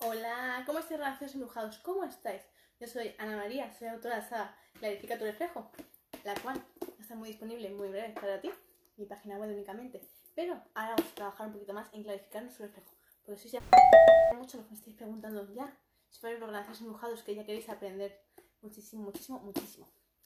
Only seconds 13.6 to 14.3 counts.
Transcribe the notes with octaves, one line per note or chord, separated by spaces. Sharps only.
F#5
G5
E5
E5